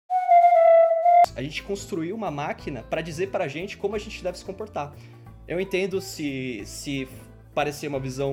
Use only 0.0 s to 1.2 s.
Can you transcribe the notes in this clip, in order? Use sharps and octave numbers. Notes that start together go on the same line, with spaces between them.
F#5
F5
F5
E5
F5